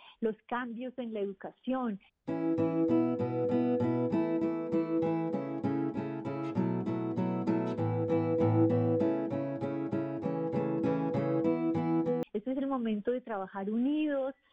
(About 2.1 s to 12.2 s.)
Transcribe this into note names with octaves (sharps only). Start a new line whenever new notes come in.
E3 C#4 E4
E3 C#4 E4
B2 B3 E4
B2 B3 E4
B2 B3 E4
B2 B3 E4
E3 A3 E4
E3 A3 E4
E3 A3 E4
E3 A3 E4
C#3 A3 C#4 E4
C#3 A3 C#4 E4
C#3 A3 C#4 E4
C#3 A3 C#4 E4
B2 F#3 A3 E4
B2 F#3 A3 E4
B2 F#3 A3 E4
B2 F#3 A3 E4
A2 E3 B3 E4
A2 E3 B3 E4
A2 E3 B3 E4
A2 E3 B3 E4
C#3 A3 C#4 E4
C#3 A3 C#4 E4
C#3 A3 C#4 E4
C#3 A3 C#4 E4
C#3 E3 A3 C#4
C#3 E3 A3 C#4
C#3 E3 A3 C#4
C#3 E3 A3 C#4
E3 B3 E4
E3 B3 E4
E3 B3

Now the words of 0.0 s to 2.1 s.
los cambios en la educación.